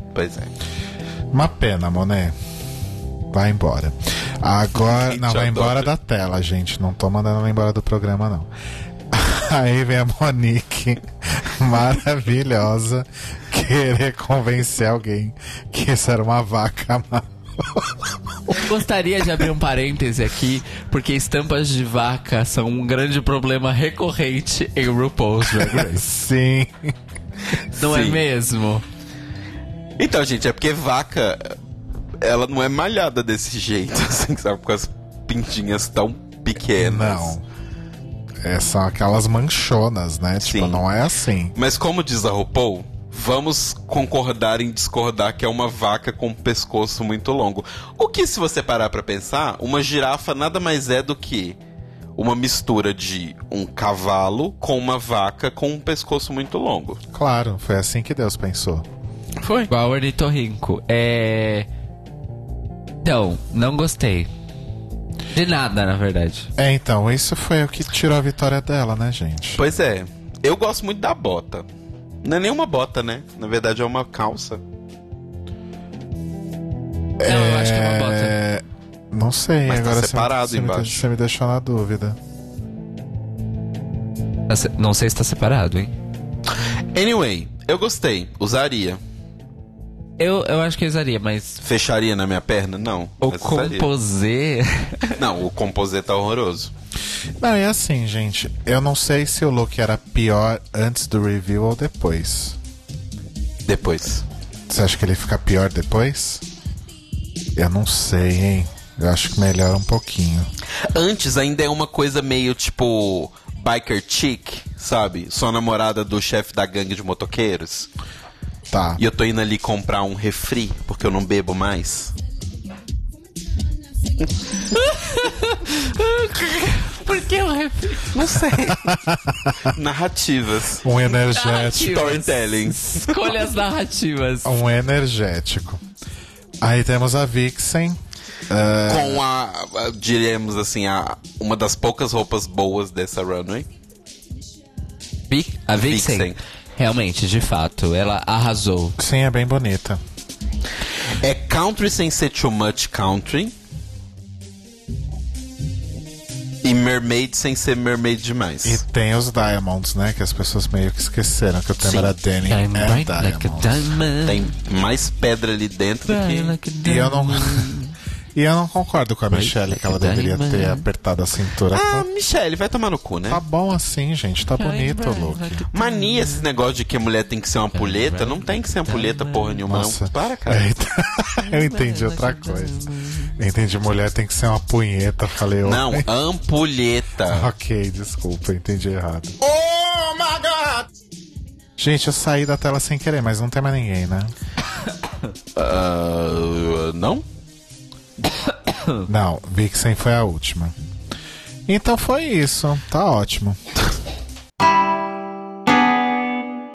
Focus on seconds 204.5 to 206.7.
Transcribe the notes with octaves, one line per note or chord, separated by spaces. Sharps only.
G3 E4
B3 D4 G#4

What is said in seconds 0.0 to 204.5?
Pois é. Uma pena, Monet. Vai embora. Agora. Não, vai embora da tela, gente. Não tô mandando ela embora do programa, não. Aí vem a Monique, maravilhosa, querer convencer alguém que isso era uma vaca má. Eu gostaria de abrir um parêntese aqui, porque estampas de vaca são um grande problema recorrente em RuPaul's Drag Race. Sim. Não é Sim. mesmo? Então, gente, é porque vaca, ela não é malhada desse jeito, assim, sabe? Com as pintinhas tão pequenas. Não. É, são aquelas manchonas, né? Tipo, Sim. não é assim. Mas como diz a RuPaul, vamos concordar em discordar que é uma vaca com um pescoço muito longo. O que, se você parar pra pensar, uma girafa nada mais é do que uma mistura de um cavalo com uma vaca com um pescoço muito longo. Claro, foi assim que Deus pensou. Foi. Igual o ornitorrinco. É. Então, não gostei. De nada, na verdade. É, então, isso foi o que tirou a vitória dela, né, gente? Pois é. Eu gosto muito da bota. Não é nenhuma bota, né? Na verdade é uma calça. Não, eu acho que é uma bota. É, Não sei, Mas tá agora você- separado você, me, embaixo. você me deixou na dúvida. Tá Não sei se tá separado, hein? Anyway, eu gostei. Usaria. Eu, eu acho que eu usaria, mas. Fecharia na minha perna? Não. O composê. Não, o composê tá horroroso. Não, é assim, gente. Eu não sei se o look era pior antes do review ou depois. Depois. Você acha que ele fica pior depois? Eu não sei, hein? Eu acho que melhora um pouquinho. Antes ainda é uma coisa meio tipo biker chick, sabe? Sou a namorada do chefe da gangue de motoqueiros. Tá. E eu tô indo ali comprar um refri, porque eu não bebo mais. Por que o refri? Não sei. Narrativas. Um energético. Narrativas. Storytelling. Escolhas narrativas. Um energético. Aí temos a Vixen. ah, Com a, a- diremos assim, a, uma das poucas roupas boas dessa runway. Vi- A Vixen. Vixen. Realmente, de fato, ela arrasou. Sim, é bem bonita. É country sem ser too much country. E mermaid sem ser mermaid demais. E tem os Diamonds, né? Que as pessoas meio que esqueceram que o tema Sim. era Danny I'm and bright like a Diamonds. diamond. Tem mais pedra ali dentro do que. like E eu não. E eu não concordo com a Michelle que ela deveria ter apertado a cintura. Ah, Michelle, vai tomar no cu, né? Tá bom assim, gente. Tá bonito o look. Mania esse negócio de que a mulher tem que ser uma pulheta. Não tem que ser uma pulheta porra nenhuma. não. Nossa. Para, cara. É, então- eu entendi outra coisa. Eu entendi mulher tem que ser uma punheta. Falei, Não, "Oi". ampulheta. Ok, desculpa, entendi errado. Oh my god! Gente, eu saí da tela sem querer, mas não tem mais ninguém, né? Ah, não? Não, Vixen foi a última. Então foi isso, tá ótimo.